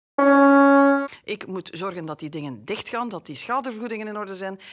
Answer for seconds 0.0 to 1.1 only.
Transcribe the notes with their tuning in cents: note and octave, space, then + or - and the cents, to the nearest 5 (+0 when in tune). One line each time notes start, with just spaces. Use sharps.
C#4 +5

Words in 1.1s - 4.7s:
Ik moet zorgen dat die dingen dichtgaan, dat die schadevergoedingen in orde zijn.